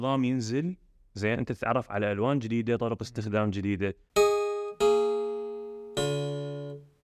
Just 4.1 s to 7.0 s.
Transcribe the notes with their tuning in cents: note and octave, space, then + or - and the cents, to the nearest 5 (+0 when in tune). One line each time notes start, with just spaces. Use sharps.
G#4 -15 D#5 +0 C#6 +15
A#3 -30 G#4 +0
D3 -40 F4 +35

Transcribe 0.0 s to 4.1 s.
نظام ينزل زين أنت تتعرف على ألوان جديدة طرق استخدام جديدة.